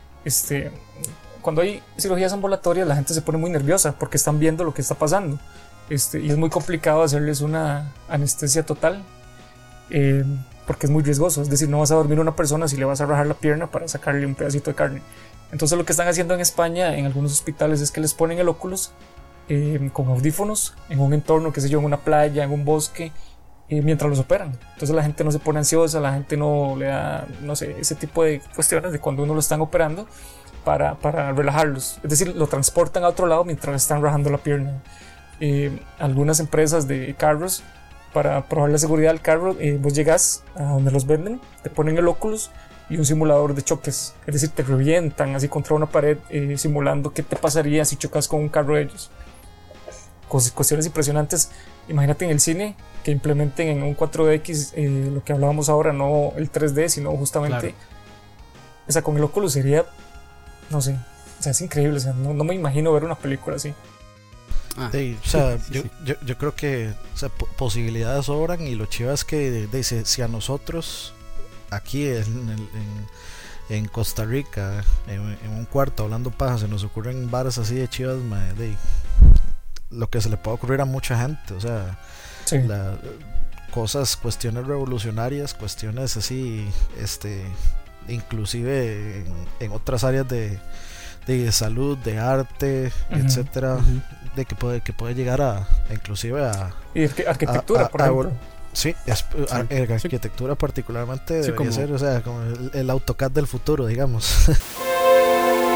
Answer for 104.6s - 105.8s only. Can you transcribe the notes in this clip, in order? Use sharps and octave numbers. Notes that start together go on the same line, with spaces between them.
B3 F4 A4 C5